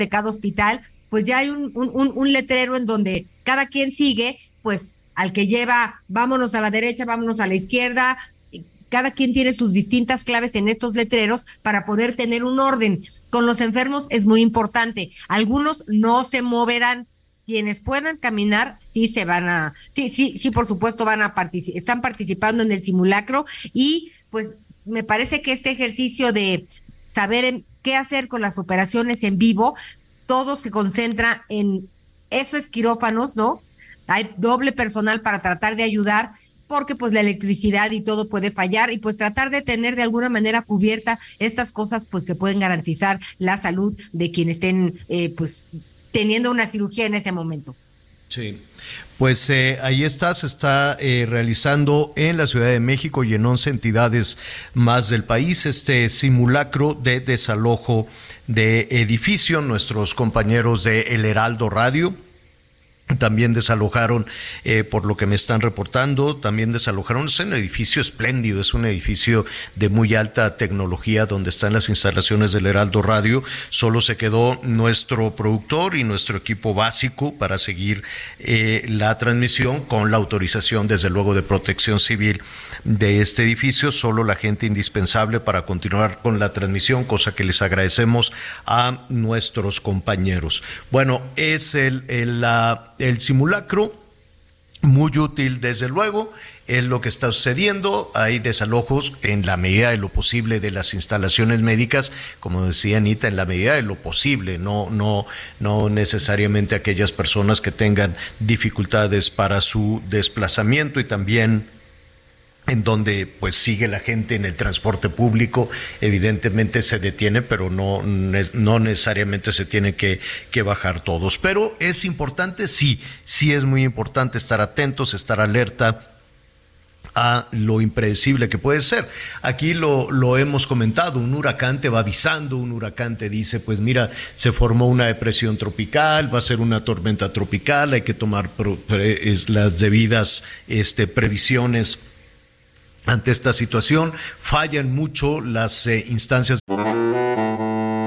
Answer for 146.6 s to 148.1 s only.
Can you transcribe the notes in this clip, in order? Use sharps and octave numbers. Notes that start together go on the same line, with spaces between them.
G2
G#2
A2
A#2
B2
A2
A2